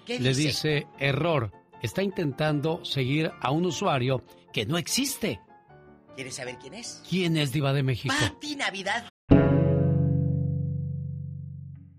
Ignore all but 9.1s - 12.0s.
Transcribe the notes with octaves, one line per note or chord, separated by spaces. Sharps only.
F#2 C#3 E3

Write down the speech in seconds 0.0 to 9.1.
¿qué Le dice? dice error. Está intentando seguir a un usuario que no existe. ¿Quieres saber quién es? ¿Quién es Diva de México? Pati Navidad